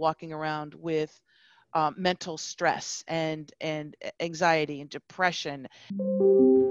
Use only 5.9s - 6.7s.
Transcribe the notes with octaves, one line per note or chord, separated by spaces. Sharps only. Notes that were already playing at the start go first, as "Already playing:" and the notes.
Already playing: G3
C5
G4
C4